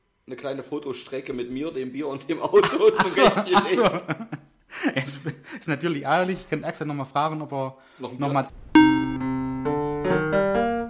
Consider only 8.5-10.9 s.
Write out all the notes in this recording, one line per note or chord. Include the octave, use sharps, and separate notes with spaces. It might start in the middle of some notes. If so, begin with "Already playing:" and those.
C3 D#4
C3
D3
F#3
D#3
G3
A#3